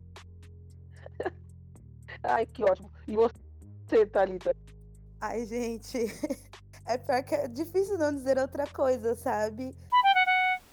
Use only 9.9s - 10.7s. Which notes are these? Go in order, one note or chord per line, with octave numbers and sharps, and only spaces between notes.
B5
G5
F#5
F#5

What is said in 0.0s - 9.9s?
Ai, que ótimo. E você? você, Thalita? Ai, gente. É porque é difícil não dizer outra coisa, sabe?